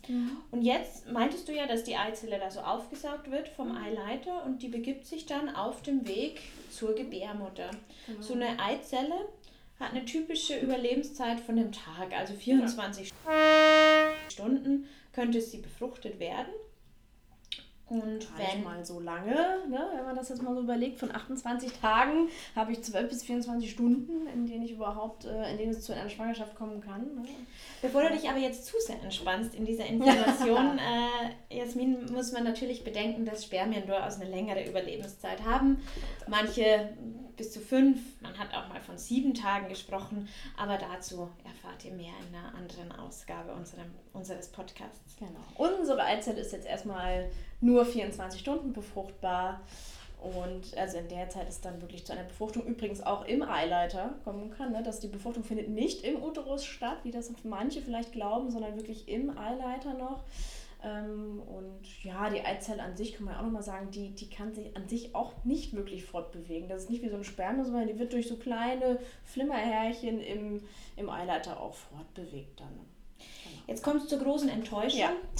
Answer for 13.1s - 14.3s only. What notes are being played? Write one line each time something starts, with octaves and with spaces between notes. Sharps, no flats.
D#4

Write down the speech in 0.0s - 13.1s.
Mhm. Und jetzt meintest du ja, dass die Eizelle da so aufgesaugt wird vom mhm. Eileiter und die begibt sich dann auf dem Weg zur Gebärmutter. Genau. So eine Eizelle hat eine typische Überlebenszeit von dem Tag, also 24 ja.